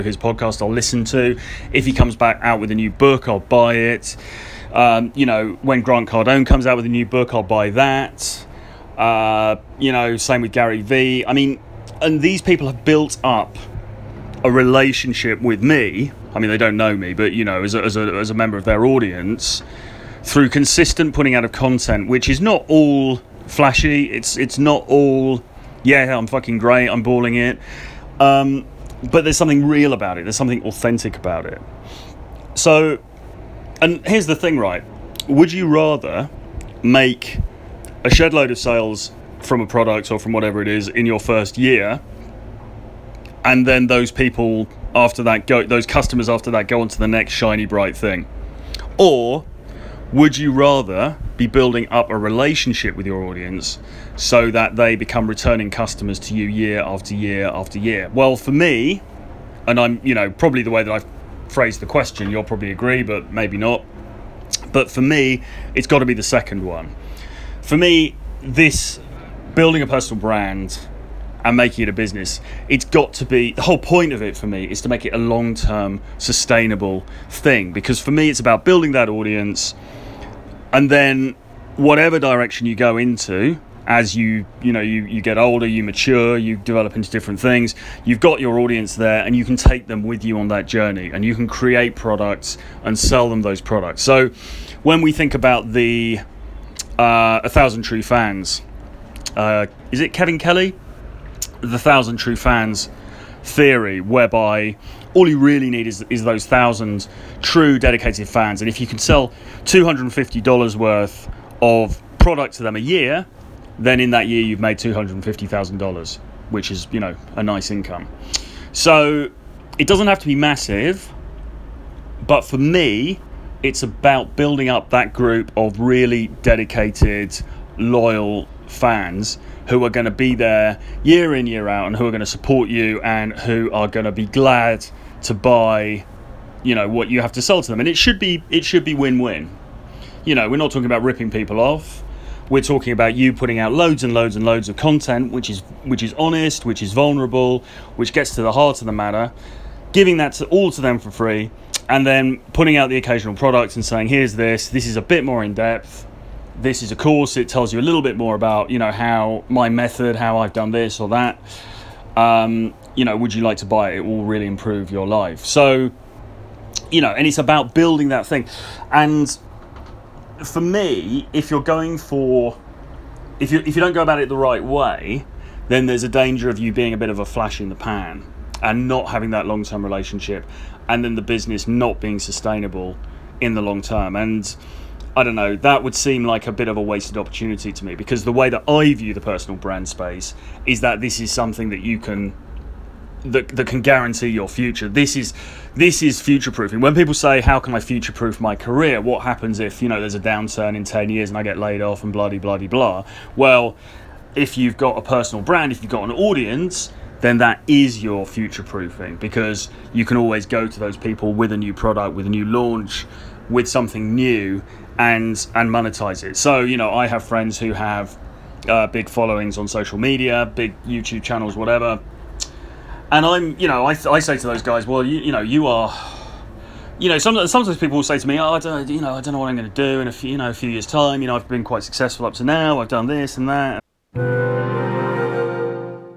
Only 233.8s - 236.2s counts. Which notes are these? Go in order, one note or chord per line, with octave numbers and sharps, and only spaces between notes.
B2 D3 F3 G3 C4 B4
A#4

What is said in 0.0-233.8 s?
his podcast I'll listen to. If he comes back out with a new book, I'll buy it. Um, you know, when Grant Cardone comes out with a new book, I'll buy that. Uh, you know, same with Gary Vee. I mean, and these people have built up a relationship with me. I mean, they don't know me, but you know, as a, as a, as a member of their audience, through consistent putting out of content, which is not all flashy. It's it's not all, yeah, I'm fucking great. I'm balling it. Um, but there's something real about it. There's something authentic about it. So and here's the thing, right? Would you rather make a shed load of sales from a product or from whatever it is in your first year, and then those people after that go, those customers after that go on to the next shiny bright thing, or would you rather be building up a relationship with your audience so that they become returning customers to you year after year after year? Well, for me, and I'm, you know, probably the way that I've phrase the question, you'll probably agree, but maybe not. But for me, it's got to be the second one. For me, this building a personal brand and making it a business, it's got to be the whole point of it for me is to make it a long term, sustainable thing. Because for me, it's about building that audience and then whatever direction you go into, as you you know you, you get older you mature you develop into different things you've got your audience there and you can take them with you on that journey and you can create products and sell them those products so when we think about the uh, a thousand true fans uh, is it kevin kelly the thousand true fans theory, whereby all you really need is, is those thousand true dedicated fans. And if you can sell $250 worth of product to them a year, then in that year you've made $250,000, which is, you know, a nice income. So it doesn't have to be massive, but for me, it's about building up that group of really dedicated, loyal fans who are going to be there year in, year out, and who are going to support you and who are going to be glad to buy you know what you have to sell to them. And it should be it should be win-win. You know we're not talking about ripping people off we're talking about you putting out loads and loads and loads of content which is which is honest which is vulnerable which gets to the heart of the matter giving that to all to them for free and then putting out the occasional product and saying here's this. This is a bit more in depth. This is a course. It tells you a little bit more about you know how my method how i've done this or that. Um, you know would you like to buy it? It will really improve your life. So you know and it's about building that thing. And for me if you're going for if you if you don't go about it the right way then there's a danger of you being a bit of a flash in the pan and not having that long-term relationship and then the business not being sustainable in the long term. And I don't know, that would seem like a bit of a wasted opportunity to me because the way that I view the personal brand space is that this is something that you can that, that can guarantee your future. This is this is future proofing. When people say, "How can I future proof my career?" What happens if you know there's a downturn in ten years and I get laid off and bloody bloody blah? Well, if you've got a personal brand, if you've got an audience, then that is your future proofing because you can always go to those people with a new product, with a new launch, with something new, and and monetize it. So you know, I have friends who have uh, big followings on social media, big YouTube channels, whatever and I'm, you know, I, I say to those guys, well, you, you know, you are, you know, sometimes, sometimes people will say to me, oh, I don't, you know, I don't know what I'm going to do in a few, you know, a few years' time. You know, I've been quite successful up to now. I've done this and that,